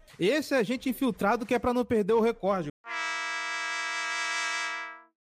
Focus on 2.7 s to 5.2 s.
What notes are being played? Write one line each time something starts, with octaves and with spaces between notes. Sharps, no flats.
A#3 E4